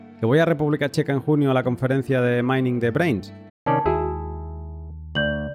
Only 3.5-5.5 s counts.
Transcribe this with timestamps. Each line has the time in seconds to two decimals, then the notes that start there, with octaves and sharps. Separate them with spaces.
3.66 C3 D#3 C#4 D5 A5
3.86 D#2 G#3 E4 F#4 G#4 E5
5.15 D2 D5 G6 F#7